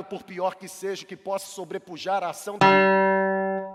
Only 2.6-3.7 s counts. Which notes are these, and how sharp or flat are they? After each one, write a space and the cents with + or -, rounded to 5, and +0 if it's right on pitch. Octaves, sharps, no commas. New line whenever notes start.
G3 -30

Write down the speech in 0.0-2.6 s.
por pior que seja, que possa sobrepujar a ação